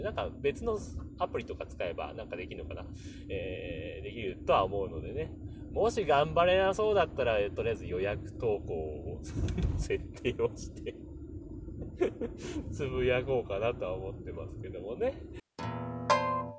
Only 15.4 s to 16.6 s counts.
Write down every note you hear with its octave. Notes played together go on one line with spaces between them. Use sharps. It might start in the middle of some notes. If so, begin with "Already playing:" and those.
E2 A#2
C5 D5 A5 B5 C6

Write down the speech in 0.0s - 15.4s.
なんか別のアプリとか使えばなんかできるのかな？えー、できるとは思うのでね。もし頑張れなそうだったら、とりあえず予約投稿を設定をしてつぶやこうかなとは思ってますけどもね。